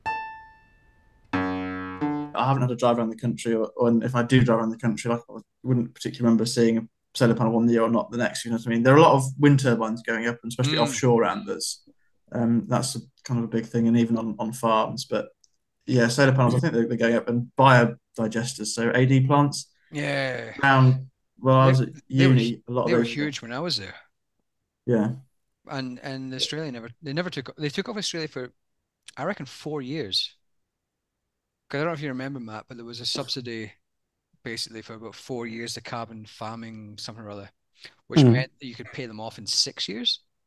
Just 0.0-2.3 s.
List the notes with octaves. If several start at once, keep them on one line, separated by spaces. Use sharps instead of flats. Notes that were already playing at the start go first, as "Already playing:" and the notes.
A5
F#2
D3